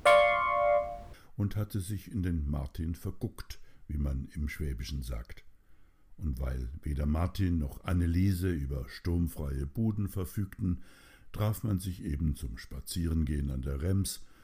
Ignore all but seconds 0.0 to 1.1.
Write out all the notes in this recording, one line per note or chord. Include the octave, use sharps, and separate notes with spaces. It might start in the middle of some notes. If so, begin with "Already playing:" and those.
D5 F5 C6 C#6